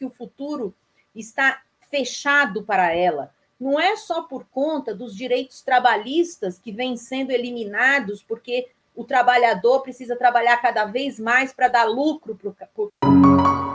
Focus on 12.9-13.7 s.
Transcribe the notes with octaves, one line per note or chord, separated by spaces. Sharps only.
F#2 C#3 B5
C#6
B5
C#6